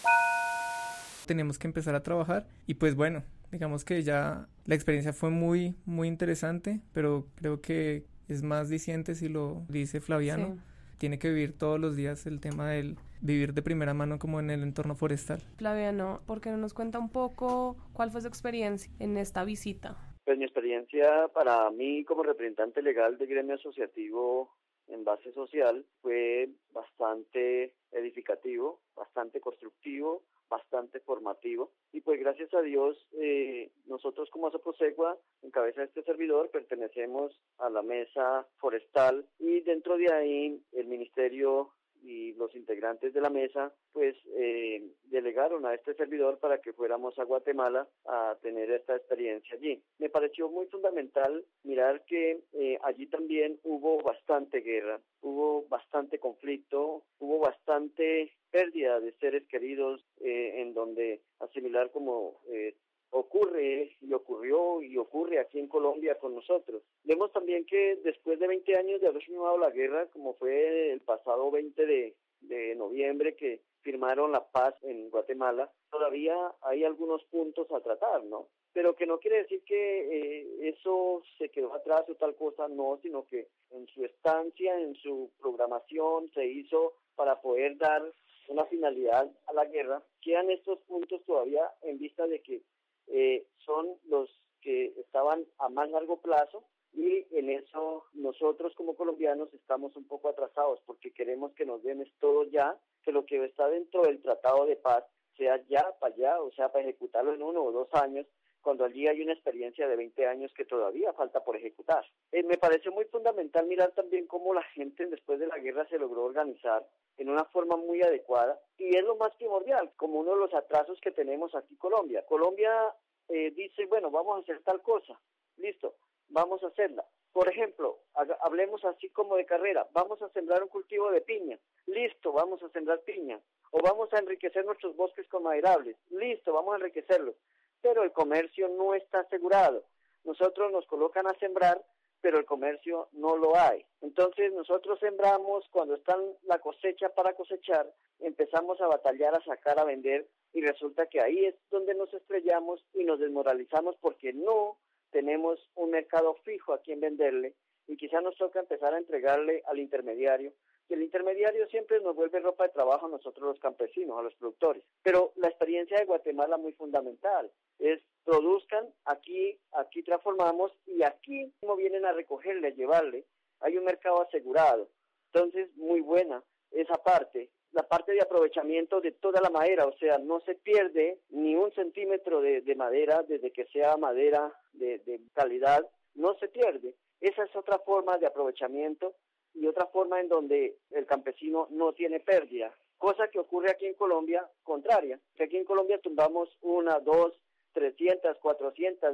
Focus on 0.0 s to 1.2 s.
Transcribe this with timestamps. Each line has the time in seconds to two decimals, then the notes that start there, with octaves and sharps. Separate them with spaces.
0.04 F5 A#5 F#6 D#7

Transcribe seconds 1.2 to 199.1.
tenemos que empezar a trabajar. Y pues bueno, digamos que ya la experiencia fue muy muy interesante, pero creo que es más diciente si lo dice Flaviano tiene que vivir todos los días el tema del vivir de primera mano como en el entorno forestal. Flaviano, ¿por qué no nos cuenta un poco cuál fue su experiencia en esta visita? Pues mi experiencia para mí como representante legal de gremio asociativo en base social fue bastante edificativo, bastante constructivo, bastante formativo. Y pues gracias a Dios, eh, nosotros como Asoprosegua, en cabeza este servidor, pertenecemos a la mesa forestal y dentro de ahí el Ministerio y los integrantes de la mesa pues eh, delegaron a este servidor para que fuéramos a Guatemala a tener esta experiencia allí. Me pareció muy fundamental mirar que eh, allí también hubo bastante guerra, hubo bastante conflicto, hubo bastante pérdida de seres queridos eh, en donde asimilar como eh, ocurre y ocurrió y ocurre aquí en Colombia con nosotros. Vemos también que después de 20 años de haber firmado la guerra, como fue el pasado 20 de, de noviembre que firmaron la paz en Guatemala, todavía hay algunos puntos a tratar, ¿no? Pero que no quiere decir que eh, eso se quedó atrás o tal cosa, no, sino que en su estancia, en su programación se hizo para poder dar una finalidad a la guerra, quedan estos puntos todavía en vista de que eh, son los que estaban a más largo plazo y en eso nosotros como colombianos estamos un poco atrasados porque queremos que nos den todo ya, que lo que está dentro del Tratado de Paz sea ya para allá, o sea, para ejecutarlo en uno o dos años, cuando allí hay una experiencia de 20 años que todavía falta por ejecutar. Eh, me parece muy fundamental mirar también cómo la gente después de la guerra se logró organizar en una forma muy adecuada y es lo más primordial, como uno de los atrasos que tenemos aquí en Colombia. Colombia eh, dice, bueno, vamos a hacer tal cosa, listo, vamos a hacerla. Por ejemplo, hablemos así como de carrera, vamos a sembrar un cultivo de piña, listo, vamos a sembrar piña. O vamos a enriquecer nuestros bosques con maderables, listo, vamos a enriquecerlos. Pero el comercio no está asegurado. Nosotros nos colocan a sembrar pero el comercio no lo hay. Entonces nosotros sembramos, cuando está la cosecha para cosechar, empezamos a batallar, a sacar, a vender, y resulta que ahí es donde nos estrellamos y nos desmoralizamos porque no tenemos un mercado fijo a quien venderle y quizá nos toca empezar a entregarle al intermediario y el intermediario siempre nos vuelve ropa de trabajo a nosotros los campesinos, a los productores. Pero la experiencia de Guatemala muy fundamental es produzcan, aquí, aquí transformamos y aquí como vienen a recogerle, a llevarle, hay un mercado asegurado. Entonces, muy buena esa parte, la parte de aprovechamiento de toda la madera, o sea, no se pierde ni un centímetro de, madera desde que sea madera de, de calidad, no se pierde. Esa es otra forma de aprovechamiento y otra forma en donde el campesino no tiene pérdida, cosa que ocurre aquí en Colombia contraria, que aquí en Colombia tumbamos una, dos, 300, 400,